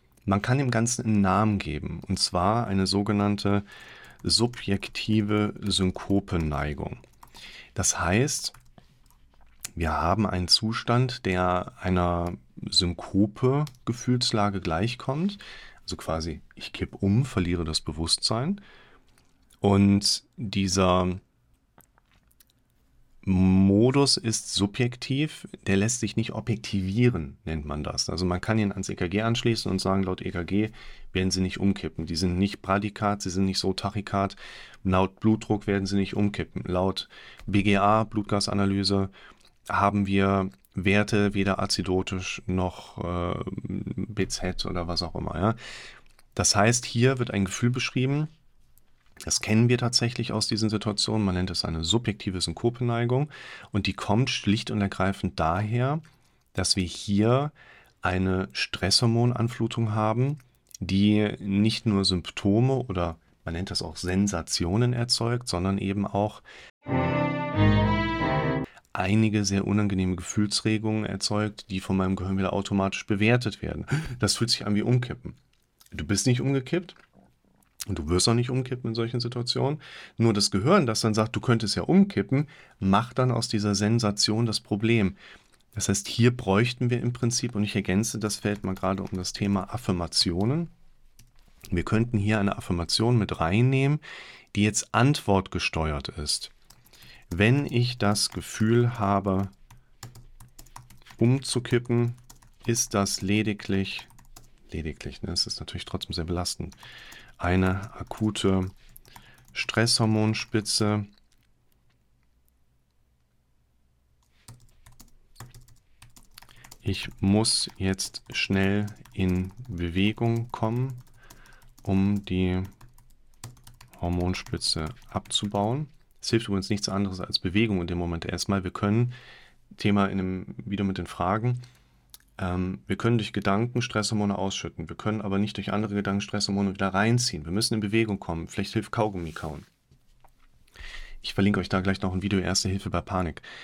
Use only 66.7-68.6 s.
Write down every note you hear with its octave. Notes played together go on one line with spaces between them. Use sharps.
F2 C3 E3 D4
A#1 G#2 D#3 D#4
E4
D2 C3 D#3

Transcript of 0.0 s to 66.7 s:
Man kann dem Ganzen einen Namen geben, und zwar eine sogenannte subjektive Synkopeneigung. Das heißt, wir haben einen Zustand, der einer Synkope Gefühlslage gleichkommt. Also quasi, ich kipp um, verliere das Bewusstsein. Und dieser Modus ist subjektiv, der lässt sich nicht objektivieren, nennt man das. Also man kann ihn ans EKG anschließen und sagen, laut EKG werden sie nicht umkippen. Die sind nicht Bradikat, sie sind nicht so Tachykat. Laut Blutdruck werden sie nicht umkippen. Laut BGA, Blutgasanalyse, haben wir Werte weder azidotisch noch äh, BZ oder was auch immer. Ja? Das heißt, hier wird ein Gefühl beschrieben, das kennen wir tatsächlich aus diesen Situationen. Man nennt es eine subjektive Synkopeneigung. Und die kommt schlicht und ergreifend daher, dass wir hier eine Stresshormonanflutung haben, die nicht nur Symptome oder man nennt das auch Sensationen erzeugt, sondern eben auch